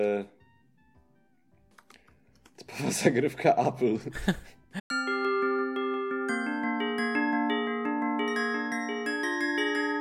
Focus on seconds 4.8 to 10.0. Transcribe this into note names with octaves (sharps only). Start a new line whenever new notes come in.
C4 F6
G4
G4
C4
C4
G4
G4
C4
A#3 G6
D4
A#3
G#4
A#3 G#6
D4
A#3
G#4
A#3
D4
A#3
G#4
A#6
A#3 G#6
D4
A#3 A#6
G#4
D4 G#6
F4 A#6
D4 G#6
G#4 A#6
D4 G#6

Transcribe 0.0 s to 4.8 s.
y, typowa zagrywka Apple.